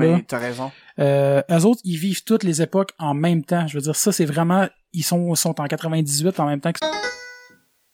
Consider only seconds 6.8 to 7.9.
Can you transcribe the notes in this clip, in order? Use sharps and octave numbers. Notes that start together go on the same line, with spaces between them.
D#4
G#4
B4